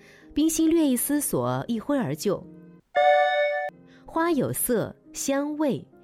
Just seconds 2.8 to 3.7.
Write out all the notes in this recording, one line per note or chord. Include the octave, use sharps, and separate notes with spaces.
D5 F#5 A6